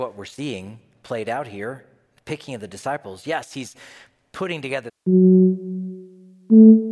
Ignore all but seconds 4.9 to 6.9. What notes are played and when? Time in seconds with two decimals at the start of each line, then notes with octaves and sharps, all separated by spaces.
5.07 F#3
6.51 A3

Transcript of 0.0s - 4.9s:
what we're seeing played out here, picking of the disciples. Yes, he's putting together